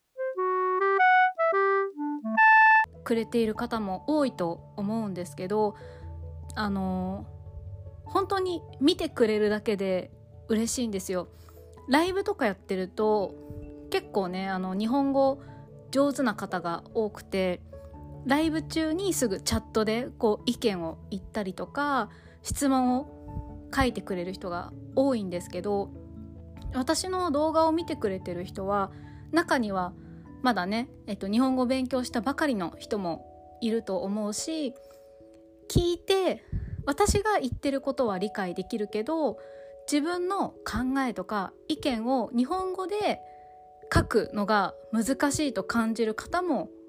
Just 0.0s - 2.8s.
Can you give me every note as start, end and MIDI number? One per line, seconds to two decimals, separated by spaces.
0.18 0.30 72
0.37 0.77 66
0.80 0.94 67
0.99 1.26 78
1.39 1.50 76
1.53 1.85 67
1.94 2.16 62
2.23 2.35 57
2.37 2.80 81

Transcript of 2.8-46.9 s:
くれている方も多いと思うんですけどあの本当に見てくれるだけで嬉しいんですよ。ライブとかやってると結構ねあの日本語上手な方が多くてライブ中にすぐチャットでこう意見を言ったりとか質問を書いてくれる人が多いんですけど私の動画を見てくれてる人は中にはまだね、えっと、日本語を勉強したばかりの人もいると思うし聞いて私が言ってることは理解できるけど自分の考えとか意見を日本語で書くのが難しいと感じる方も